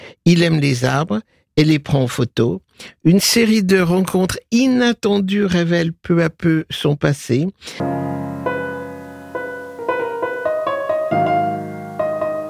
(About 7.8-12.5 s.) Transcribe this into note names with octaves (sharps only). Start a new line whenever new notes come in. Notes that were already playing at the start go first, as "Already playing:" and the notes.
Already playing: F#2 C#3 F3 G#3 A#4
B4
B4
A#4
B4
A#4
B4
D#5
C#5
D#5
G#2 D#3 F#3 F5
F5
D#5
D#5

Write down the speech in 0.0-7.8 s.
Il aime les arbres et les prend en photo. Une série de rencontres inattendues révèle peu à peu son passé.